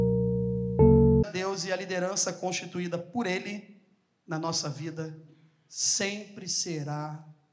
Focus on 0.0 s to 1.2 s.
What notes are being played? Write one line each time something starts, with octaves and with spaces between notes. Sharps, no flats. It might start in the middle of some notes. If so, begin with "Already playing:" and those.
Already playing: C#2 B2 F#3 A#4
D2 C#3 F#3 A#3 A4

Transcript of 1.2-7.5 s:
Deus e a liderança constituída por Ele na nossa vida sempre será